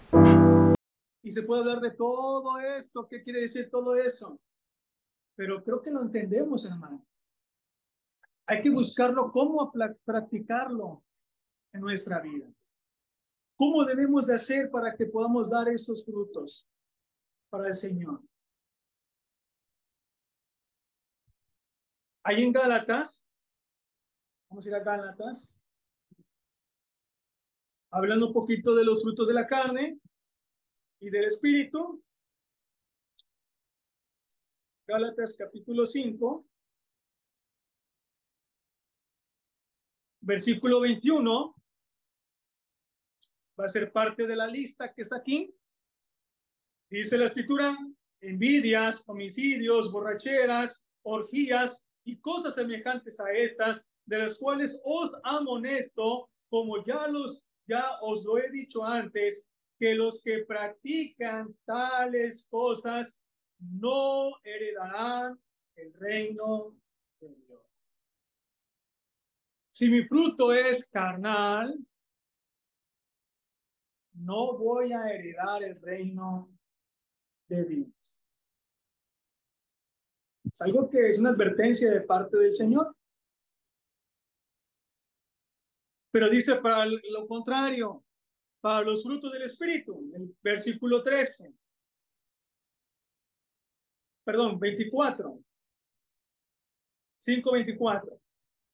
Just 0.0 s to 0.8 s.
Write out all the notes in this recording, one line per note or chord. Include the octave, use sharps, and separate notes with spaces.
G2 E3 B3 E4